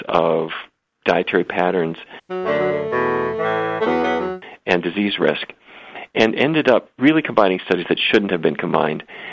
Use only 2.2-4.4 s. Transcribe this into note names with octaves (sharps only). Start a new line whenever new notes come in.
F#3
F#2 D3 A3
F#3
A3
E2 B2
A2 E3
A3
E2 E3 F#3 B3
F#3 B3
F#3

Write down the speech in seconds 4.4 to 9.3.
and disease risk and ended up really combining studies that shouldn't have been combined